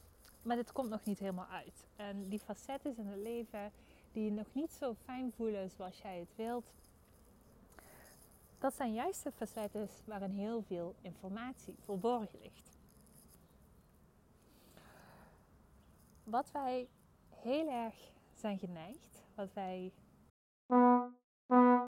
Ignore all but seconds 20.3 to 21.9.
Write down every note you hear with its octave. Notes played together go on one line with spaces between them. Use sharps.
B3
B3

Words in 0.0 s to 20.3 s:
maar dit komt nog niet helemaal uit. En die facetten in het leven, die nog niet zo fijn voelen zoals jij het wilt. Dat zijn juist de waarin heel veel informatie verborgen ligt. Wat wij heel erg zijn geneigd, wat wij